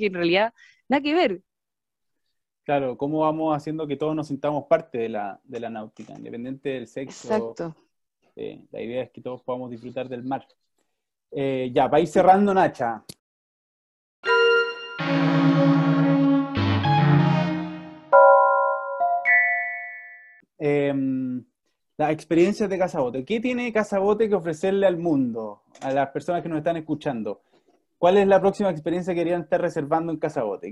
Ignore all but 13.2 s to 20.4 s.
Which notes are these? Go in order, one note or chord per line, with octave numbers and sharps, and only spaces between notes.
G4 A#4 B5 F6
D#3 E3 C#4
G2 A3 E4
D3 G#5
F2 D3
D#4
C#5 D#5 G5 B5 C6 F6
F5
A6 B6 C#7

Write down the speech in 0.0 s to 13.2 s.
Que en realidad nada que ver. Claro, cómo vamos haciendo que todos nos sintamos parte de la, de la náutica, independiente del sexo. Exacto. Eh, la idea es que todos podamos disfrutar del mar. Eh, ya, para ir cerrando, Nacha,